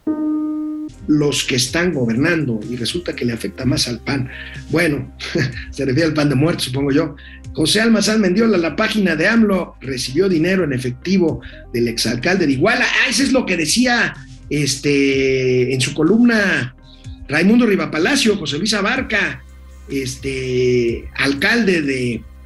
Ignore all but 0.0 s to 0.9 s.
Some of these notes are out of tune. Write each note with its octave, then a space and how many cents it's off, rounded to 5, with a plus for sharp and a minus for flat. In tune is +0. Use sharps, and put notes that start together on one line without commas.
D#4 -30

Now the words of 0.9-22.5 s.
los que están gobernando y resulta que le afecta más al PAN. Bueno, se refiere al pan de muerte, supongo yo. José Almazán Mendiola, la página de AMLO, recibió dinero en efectivo del exalcalde de Iguala. Ah, eso es lo que decía este, en su columna Raimundo Rivapalacio, José Luis Abarca, este, alcalde de,